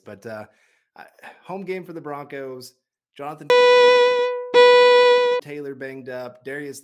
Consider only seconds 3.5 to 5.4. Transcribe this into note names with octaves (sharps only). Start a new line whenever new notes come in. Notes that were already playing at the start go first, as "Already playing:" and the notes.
Already playing: B4
B4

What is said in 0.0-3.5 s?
but uh home game for the broncos jonathan